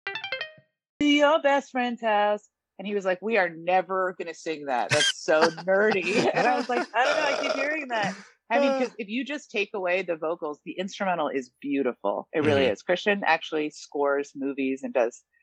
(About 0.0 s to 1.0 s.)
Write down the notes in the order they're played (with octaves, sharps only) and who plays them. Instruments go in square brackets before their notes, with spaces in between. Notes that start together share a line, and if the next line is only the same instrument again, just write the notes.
[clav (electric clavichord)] G4
A5
G5
C5
D#5